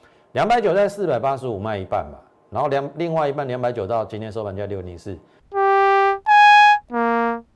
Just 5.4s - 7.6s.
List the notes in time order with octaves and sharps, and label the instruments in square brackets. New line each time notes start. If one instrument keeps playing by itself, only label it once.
[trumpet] G4
G#5
A#3